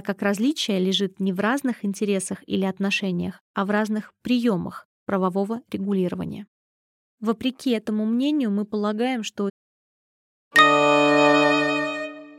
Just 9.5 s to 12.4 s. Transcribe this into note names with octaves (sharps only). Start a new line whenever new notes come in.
D3 D4 D#5 D#6 A#6